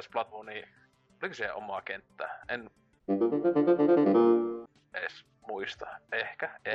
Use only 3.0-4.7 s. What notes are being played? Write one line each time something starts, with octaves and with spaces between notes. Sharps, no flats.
G2
A#2
D3
F3
D3
F3
D3
F3
D3
G2
A#2